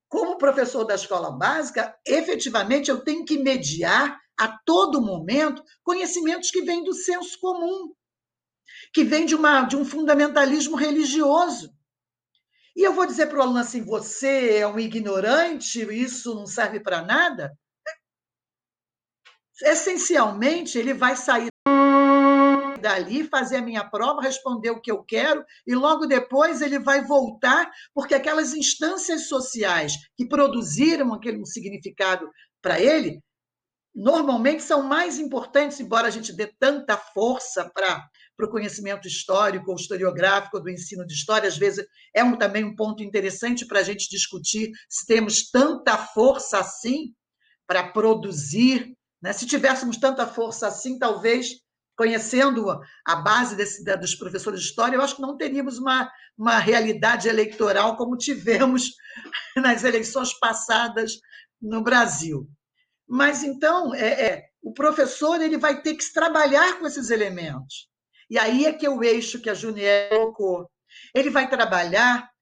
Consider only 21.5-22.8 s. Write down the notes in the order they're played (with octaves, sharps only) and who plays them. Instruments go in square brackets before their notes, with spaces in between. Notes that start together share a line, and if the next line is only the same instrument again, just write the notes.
[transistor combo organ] C#4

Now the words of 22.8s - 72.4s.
dali, fazer a minha prova, responder o que eu quero, e logo depois ele vai voltar, porque aquelas instâncias sociais que produziram aquele significado para ele, normalmente são mais importantes, embora a gente dê tanta força para o conhecimento histórico ou historiográfico do ensino de história, às vezes é um, também um ponto interessante para a gente discutir se temos tanta força assim para produzir. Né? Se tivéssemos tanta força assim, talvez, conhecendo a base desse, dos professores de história, eu acho que não teríamos uma, uma realidade eleitoral como tivemos nas eleições passadas no Brasil. Mas então, é, é, o professor ele vai ter que trabalhar com esses elementos. E aí é que é o eixo que a Juniel colocou. Ele vai trabalhar